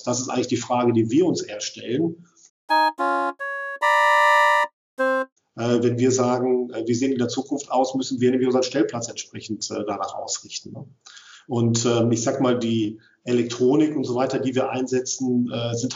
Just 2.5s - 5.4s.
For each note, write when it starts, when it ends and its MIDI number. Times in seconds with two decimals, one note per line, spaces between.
2.70 2.88 63
2.70 2.88 80
2.99 3.29 61
2.99 3.29 65
3.40 3.75 73
3.82 4.63 74
3.82 4.63 82
3.82 4.63 83
4.99 5.22 60
4.99 5.22 72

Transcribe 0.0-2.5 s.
Das ist eigentlich die Frage, die wir uns eher stellen. Äh,